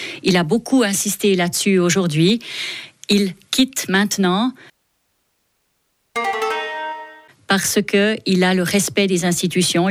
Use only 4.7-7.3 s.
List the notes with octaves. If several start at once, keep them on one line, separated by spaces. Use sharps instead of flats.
A#3
G4
A3
A4
D#4